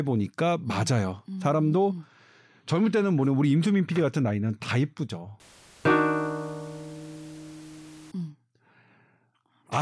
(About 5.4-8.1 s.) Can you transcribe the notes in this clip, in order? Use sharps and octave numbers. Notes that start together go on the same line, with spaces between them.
D#3 D4 F#4 D5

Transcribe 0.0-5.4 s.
보니까 맞아요. 음. 사람도 젊을 때는 뭐냐 우리 임수민 PD 같은 나이는 다 예쁘죠.